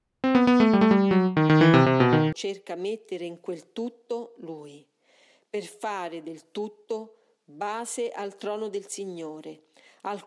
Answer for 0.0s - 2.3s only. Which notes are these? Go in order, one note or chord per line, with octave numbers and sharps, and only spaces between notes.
C4
B3
B3
A3
G3
A3
G3
F#3
D#3
D#3
E3
C3
C3
B2
D#3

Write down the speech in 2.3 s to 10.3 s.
cerca mettere in quel tutto lui, per fare del tutto base al trono del Signore, al